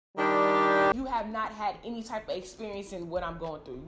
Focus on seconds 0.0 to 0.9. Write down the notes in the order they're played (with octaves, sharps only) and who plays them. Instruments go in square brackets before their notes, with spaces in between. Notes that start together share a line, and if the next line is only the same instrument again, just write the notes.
[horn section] D#3 G3 D4 G4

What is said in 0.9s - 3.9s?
you have not had any type of experience in what I'm going through.